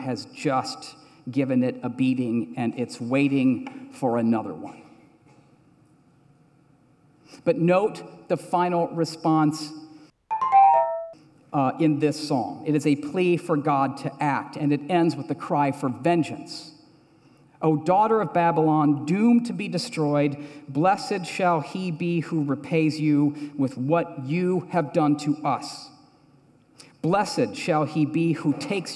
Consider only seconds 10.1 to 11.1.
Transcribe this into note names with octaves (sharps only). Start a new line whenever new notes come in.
A5
C6
G5
A#5
E5